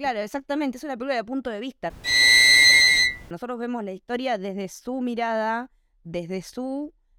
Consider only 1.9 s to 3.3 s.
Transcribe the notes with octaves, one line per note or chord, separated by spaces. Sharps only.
B6 C7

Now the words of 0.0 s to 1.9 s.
Claro, exactamente, es una película de punto de vista.